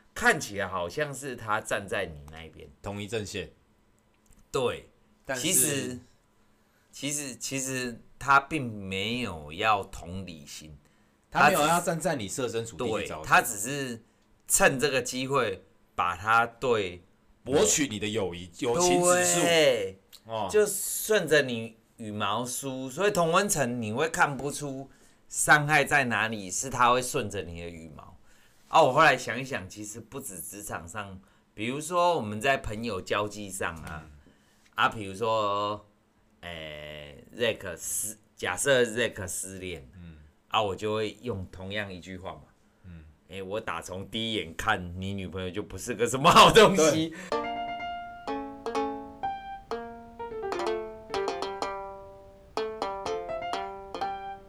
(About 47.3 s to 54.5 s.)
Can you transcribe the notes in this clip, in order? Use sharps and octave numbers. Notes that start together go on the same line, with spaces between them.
A#3 D4 D5
F5
F5
F5
F5
A3 C#4
A#3
A3 C#4
G5
A#3
A#4
A4
G4
F3
G3 F4
A3
A4
G3 G4
F3
G3
G3
A3
G3
F3 A4
E5
F5
G3
F3
G3 G5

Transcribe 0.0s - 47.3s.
看起来好像是他站在你那边，同一阵线。对，但其实其实其实他并没有要同理心，他没有要站在你设身处地的角度，他只是趁这个机会把他对博取你的友谊友情指数。就顺着你羽毛梳，所以同温层你会看不出伤害在哪里，是他会顺着你的羽毛。哦，我后来想一想，其实不止职场上，比如说我们在朋友交际上啊，啊，比如说，诶、欸、Zack 失，假设 Zack 失恋，嗯，啊，我就会用同样一句话嘛，嗯，诶、欸，我打从第一眼看你女朋友就不是个什么好东西，